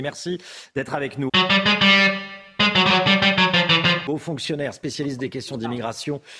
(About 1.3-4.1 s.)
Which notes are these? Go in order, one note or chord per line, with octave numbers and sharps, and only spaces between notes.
F#3
G3
G#3
G3
G#3
F#3
G3
F#3
G3
G3
F#3
F3
E3
F3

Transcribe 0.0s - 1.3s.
Merci d'être avec nous.